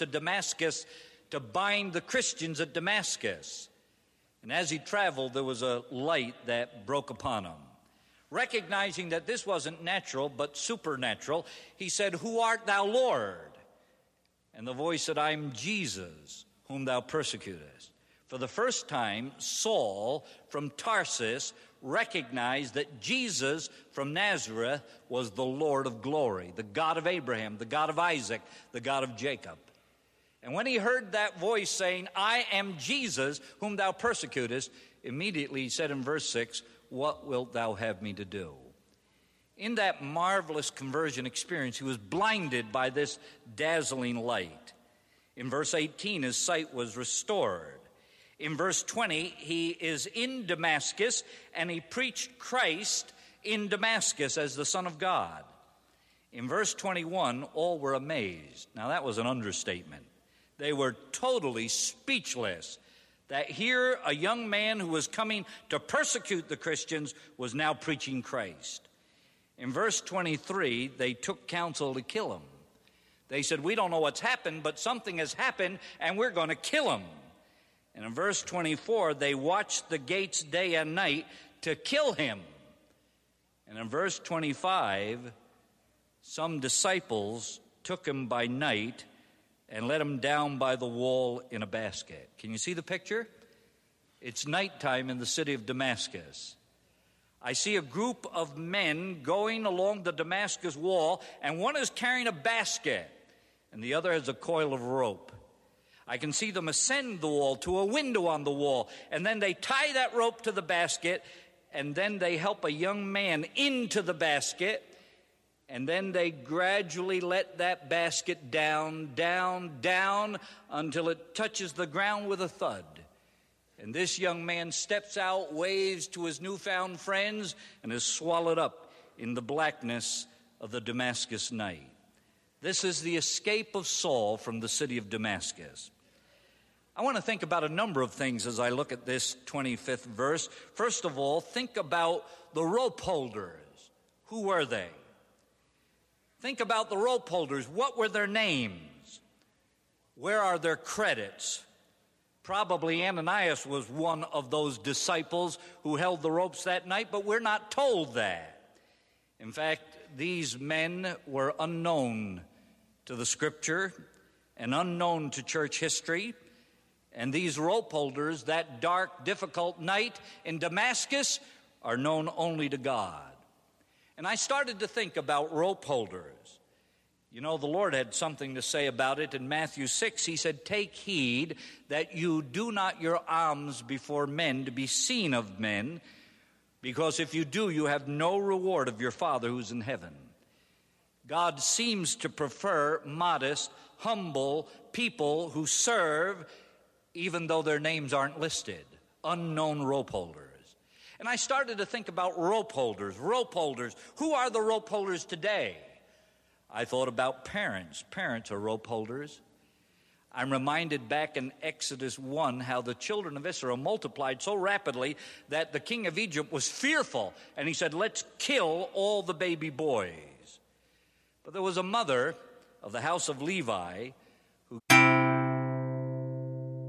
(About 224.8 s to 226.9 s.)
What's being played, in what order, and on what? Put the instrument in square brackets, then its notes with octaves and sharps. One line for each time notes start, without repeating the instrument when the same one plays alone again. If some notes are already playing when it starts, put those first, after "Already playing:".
[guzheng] C3 E4 G5